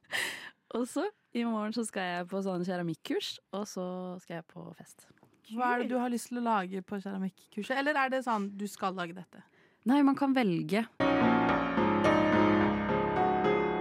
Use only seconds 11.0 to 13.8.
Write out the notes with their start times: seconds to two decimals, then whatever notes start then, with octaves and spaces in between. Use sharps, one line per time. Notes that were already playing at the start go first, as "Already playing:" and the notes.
Already playing: B1 A#2 F3 C#4 D#4 F#4
11.21 A#2 F3
11.49 A#1
11.77 G#2 F3
12.04 A#1 D#4
12.32 G#2 F3
12.61 C#2
12.89 C#3 F3
13.16 C#2 F#4
13.44 C#3 F3 G#4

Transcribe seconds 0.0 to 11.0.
og så i morgen så skal jeg på sånn keramikkurs, og så skal jeg på fest. Hva er det du har lyst til å lage på keramikkurset? Eller er det sånn du skal lage dette? Nei, man kan velge.